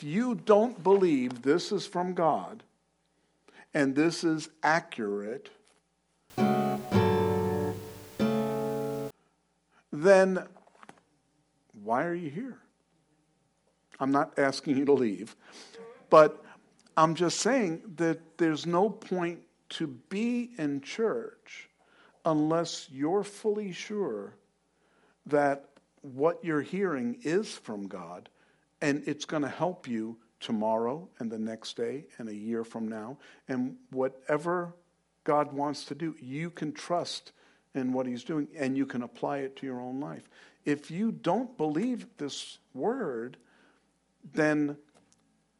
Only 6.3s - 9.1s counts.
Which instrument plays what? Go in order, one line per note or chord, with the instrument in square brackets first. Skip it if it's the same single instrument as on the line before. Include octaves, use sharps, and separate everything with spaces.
[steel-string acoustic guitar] C#3 G#3 A3 F#4
G2 A#2 D3 E3 F#3 A4
C#3 A3